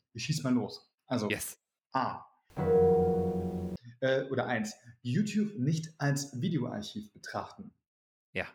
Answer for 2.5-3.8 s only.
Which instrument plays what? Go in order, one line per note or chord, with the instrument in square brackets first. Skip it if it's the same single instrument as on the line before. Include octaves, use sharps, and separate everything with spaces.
[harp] F#1 F2 D#3 F#3 A#3 B4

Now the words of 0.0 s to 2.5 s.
Ich schieß mal los. Also yes. A